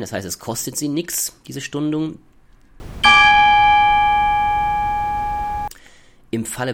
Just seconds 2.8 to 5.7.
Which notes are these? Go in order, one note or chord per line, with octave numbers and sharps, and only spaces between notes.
G#5 D6 G#6 D7 G7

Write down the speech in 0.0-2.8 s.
Das heißt, es kostet sie nichts, diese Stundung.